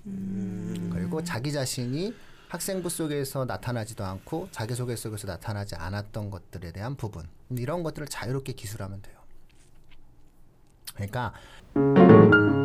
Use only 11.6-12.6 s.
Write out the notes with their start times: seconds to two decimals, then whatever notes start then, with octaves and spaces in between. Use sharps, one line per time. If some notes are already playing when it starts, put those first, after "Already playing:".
11.76 C#3
11.96 F#3 A3 C4 F4
12.09 A2 D#3 E3 F#3 G#3 A3
12.29 G#2 F6
12.47 C#3